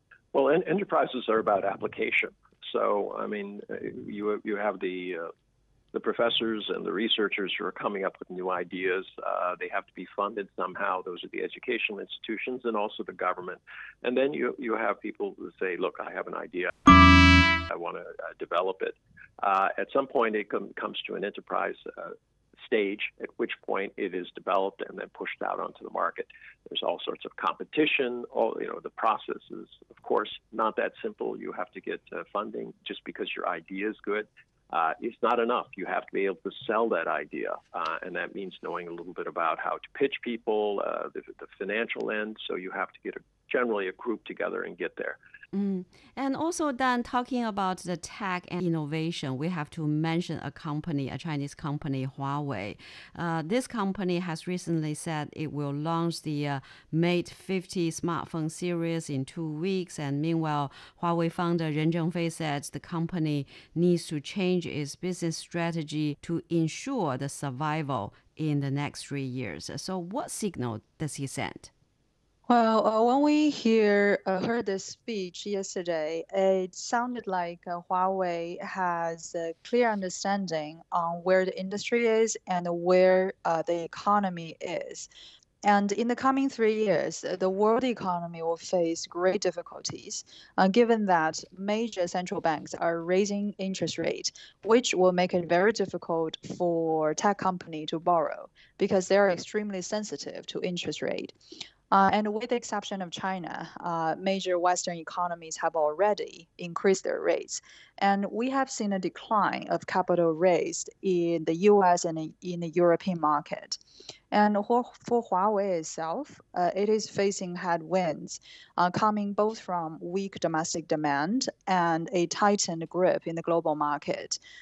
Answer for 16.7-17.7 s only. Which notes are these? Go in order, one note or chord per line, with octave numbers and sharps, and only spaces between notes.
E2 F#3 C#4 E4 D6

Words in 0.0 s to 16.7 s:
Well, en- enterprises are about application. So, I mean, uh, you you have the uh, the professors and the researchers who are coming up with new ideas. Uh, they have to be funded somehow. Those are the educational institutions and also the government. And then you you have people who say, "Look, I have an idea.